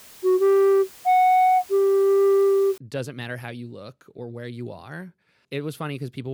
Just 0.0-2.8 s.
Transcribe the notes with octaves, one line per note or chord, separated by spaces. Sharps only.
F#4
G4
F#5
G4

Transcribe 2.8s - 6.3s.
doesn't matter how you look or where you are. It was funny because people